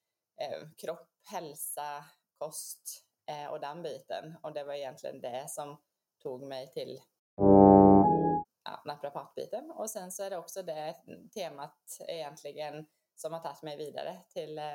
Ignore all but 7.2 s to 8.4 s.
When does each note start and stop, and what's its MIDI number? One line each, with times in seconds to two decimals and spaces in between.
7.39 8.00 37
7.39 8.00 43
8.03 8.32 31
8.03 8.32 40
8.03 8.32 80